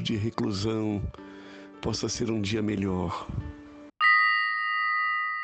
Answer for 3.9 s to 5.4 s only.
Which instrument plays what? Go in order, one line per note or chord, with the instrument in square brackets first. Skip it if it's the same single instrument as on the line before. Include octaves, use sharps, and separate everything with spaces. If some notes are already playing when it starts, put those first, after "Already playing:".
[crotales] D#6 A#6 B6